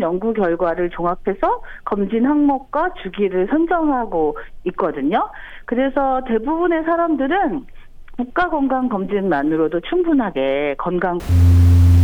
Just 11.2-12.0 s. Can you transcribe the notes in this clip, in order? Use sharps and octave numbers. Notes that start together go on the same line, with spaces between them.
F2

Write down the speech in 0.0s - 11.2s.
연구 결과를 종합해서 검진 항목과 주기를 선정하고 있거든요. 그래서 대부분의 사람들은 국가 건강 검진만으로도 충분하게 건강